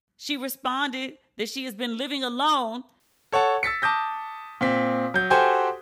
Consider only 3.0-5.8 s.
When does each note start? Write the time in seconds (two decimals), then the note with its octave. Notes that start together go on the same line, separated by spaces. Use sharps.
3.32 A4 C#5 F#5 A5
3.63 E6 A6 B6 C#7
3.82 A5 D6 D#6 G6 A#6
4.61 A#2 C4 B6
5.14 F#3 G6
5.30 F#4 G4 A4 C5 G5 G#5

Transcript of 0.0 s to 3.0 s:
She responded that she has been living alone